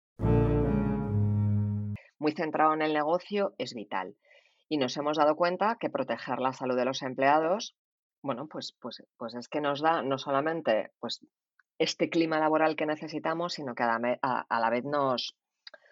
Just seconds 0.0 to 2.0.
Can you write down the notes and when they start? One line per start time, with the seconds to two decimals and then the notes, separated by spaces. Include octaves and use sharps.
0.20 A#1 D3
0.62 C#3 G#3
1.04 G#2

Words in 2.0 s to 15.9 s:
muy centrado en el negocio, es vital. Y nos hemos dado cuenta que proteger la salud de los empleados bueno, pues, pues, pues es que nos da no solamente pues, este clima laboral que necesitamos, sino que a la, vez nos,